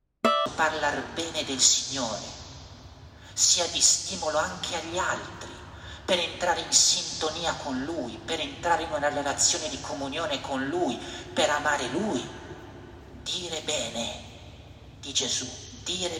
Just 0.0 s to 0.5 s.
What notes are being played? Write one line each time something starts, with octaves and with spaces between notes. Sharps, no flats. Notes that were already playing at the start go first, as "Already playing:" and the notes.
D5 E5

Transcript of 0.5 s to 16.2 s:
parlare bene del Signore sia di stimolo anche agli altri per entrare in sintonia con Lui, per entrare in una relazione di comunione con Lui, per amare Lui. Dire bene di Gesù, dire